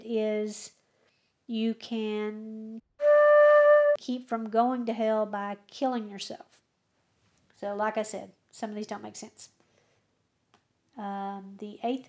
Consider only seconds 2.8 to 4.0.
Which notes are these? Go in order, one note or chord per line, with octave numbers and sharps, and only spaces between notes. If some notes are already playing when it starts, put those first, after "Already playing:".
D5